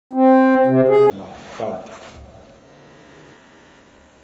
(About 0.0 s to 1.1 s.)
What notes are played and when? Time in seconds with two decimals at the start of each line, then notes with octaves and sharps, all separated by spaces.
0.13 C4
0.67 C3
0.89 G#4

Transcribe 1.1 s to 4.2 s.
no, avanti.